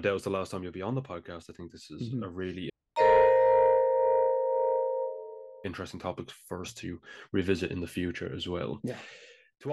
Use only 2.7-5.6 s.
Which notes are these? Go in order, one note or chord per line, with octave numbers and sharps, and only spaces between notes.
A4 A#4 C5 D#5 A#5